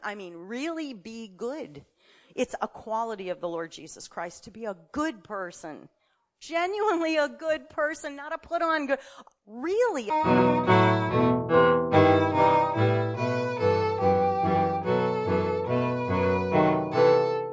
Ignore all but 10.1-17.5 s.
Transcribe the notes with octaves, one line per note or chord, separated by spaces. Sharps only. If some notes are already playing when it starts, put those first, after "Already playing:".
Already playing: D#4
E2 B2 F#3 B3
A2 F#3 A3 E4
E2 B2 A3
E2 C3 E3
G2 D#3 G3 B3 E4
C3 E3 G3 D#4
A2 G3 B3 E4
B2 A3 B4
G2 E3 B3 A4
F#2 E3 B3 G4
F#2 E3 G3 B3
B2 F#3 B3 A4
F#2 E3 B3
B2 A3 B4
F#2 F#3 B3
C3 D#3 F#3 A3
C3 E3 B3 A4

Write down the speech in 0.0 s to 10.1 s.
I mean really be good. It's a quality of the Lord Jesus Christ to be a good person. Genuinely a good person, not a put on good, really